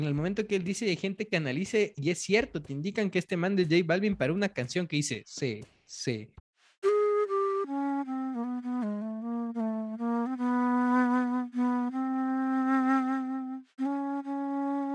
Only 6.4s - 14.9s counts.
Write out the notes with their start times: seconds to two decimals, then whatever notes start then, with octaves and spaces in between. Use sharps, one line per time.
6.83 G4
6.89 G#4
7.28 G4
7.67 C#4
8.06 C4
8.35 A#3
8.44 B3
8.63 B3
8.83 G#3
9.02 A3
9.22 A#3
9.54 A#3
9.60 A3
9.98 A#3
10.26 C4
10.37 B3
11.54 B3
11.92 C4
13.79 C4
13.86 C#4
14.24 C#4